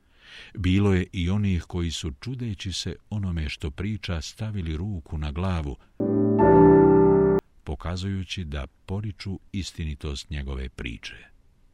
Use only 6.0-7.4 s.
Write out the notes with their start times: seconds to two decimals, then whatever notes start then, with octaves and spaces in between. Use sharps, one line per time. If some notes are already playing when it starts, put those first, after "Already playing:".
Already playing: A2 G3 B3 D4
6.39 C2 C3 E3 G3 D4 A5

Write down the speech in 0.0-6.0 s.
Bilo je i onih koji su, čudeći se onome što priča, stavili ruku na glavu,